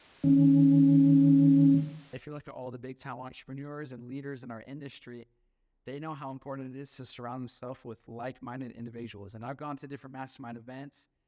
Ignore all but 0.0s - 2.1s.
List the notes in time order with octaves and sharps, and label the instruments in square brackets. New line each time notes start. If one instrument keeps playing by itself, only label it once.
[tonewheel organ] D#3 C#4